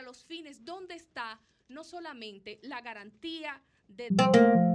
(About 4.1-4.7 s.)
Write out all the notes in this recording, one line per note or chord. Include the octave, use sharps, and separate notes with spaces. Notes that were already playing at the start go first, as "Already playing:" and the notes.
Already playing: F3 G3
C4
A3 A#3
F3